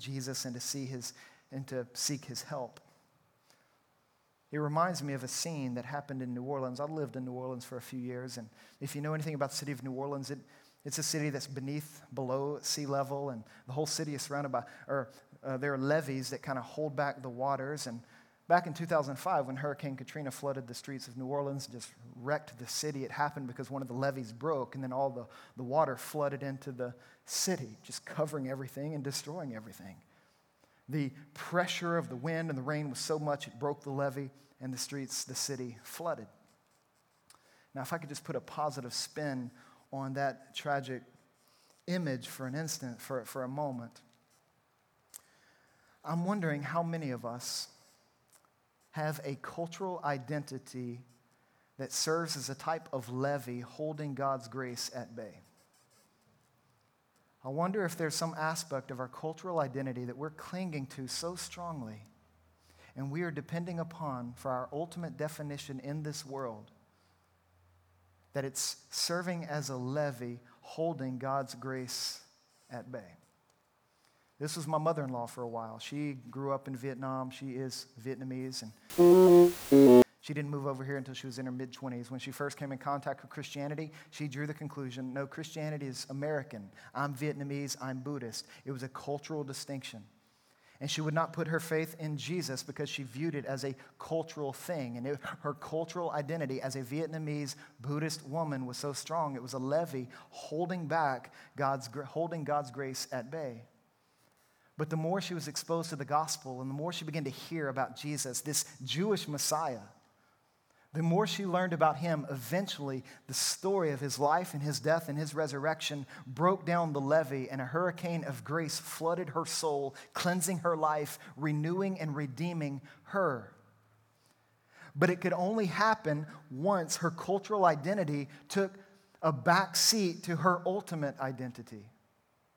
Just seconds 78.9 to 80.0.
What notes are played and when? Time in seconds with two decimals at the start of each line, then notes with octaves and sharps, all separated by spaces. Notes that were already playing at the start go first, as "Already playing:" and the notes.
78.98 F3
79.13 F#3
79.28 F3
79.71 C#3
79.87 B2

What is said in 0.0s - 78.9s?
Jesus and to see his and to seek his help. It reminds me of a scene that happened in New Orleans. I lived in New Orleans for a few years, and if you know anything about the city of New Orleans, it, it's a city that's beneath, below sea level, and the whole city is surrounded by, or uh, there are levees that kind of hold back the waters. And Back in 2005, when Hurricane Katrina flooded the streets of New Orleans, and just wrecked the city, it happened because one of the levees broke, and then all the, the water flooded into the city, just covering everything and destroying everything. The pressure of the wind and the rain was so much it broke the levee, and the streets, the city flooded. Now, if I could just put a positive spin on that tragic image for an instant, for, for a moment, I'm wondering how many of us have a cultural identity that serves as a type of levee holding God's grace at bay. I wonder if there's some aspect of our cultural identity that we're clinging to so strongly and we are depending upon for our ultimate definition in this world that it's serving as a levee holding God's grace at bay. This was my mother in law for a while. She grew up in Vietnam. She is Vietnamese, and